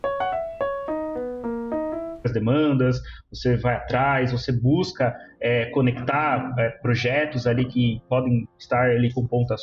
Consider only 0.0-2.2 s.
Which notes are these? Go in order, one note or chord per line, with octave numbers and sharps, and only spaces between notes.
C#5
F#5
E5
C#5
D#4
B3
A#3
D#4
E4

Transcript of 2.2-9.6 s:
as demandas, você vai atrás, você busca é, conectar é, projetos ali que podem estar ali com pontas